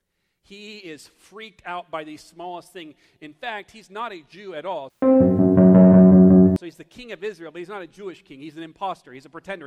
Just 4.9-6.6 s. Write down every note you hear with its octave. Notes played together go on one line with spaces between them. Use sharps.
C4
F#2
F#2
F#2
F#2
F#2
F#2
F#2